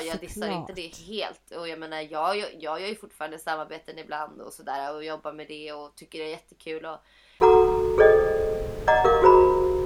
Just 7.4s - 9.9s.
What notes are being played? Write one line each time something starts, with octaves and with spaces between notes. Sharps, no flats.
F#4 A4 F#5 A#5 D6
G#4 A4 C5 D5 D#5 G5
D5 D#5 F#5 A#5 D6
G4 A#4 F5 D6
F#4 G#4 C5 A#5 B5